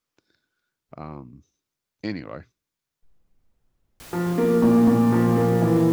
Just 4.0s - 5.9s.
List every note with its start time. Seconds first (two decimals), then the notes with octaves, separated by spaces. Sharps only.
4.13 F3
4.38 A#3
4.62 A#2
4.87 A#2
5.12 F3
5.37 A#3
5.62 E3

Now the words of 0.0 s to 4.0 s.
um, anyway,